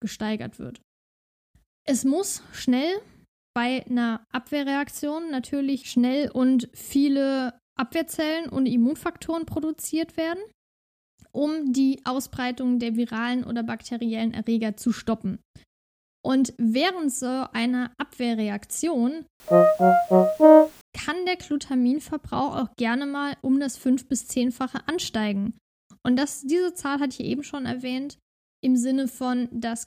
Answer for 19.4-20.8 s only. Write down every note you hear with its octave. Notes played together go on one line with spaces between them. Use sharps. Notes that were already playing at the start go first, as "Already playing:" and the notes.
F3 D#5
F#3 F5
F#3 D#5
D#4 D5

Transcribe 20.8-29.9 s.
kann der Glutaminverbrauch auch gerne mal um das fünf- bis zehnfache ansteigen. Und das, diese Zahl hatte ich eben schon erwähnt, im Sinne von, dass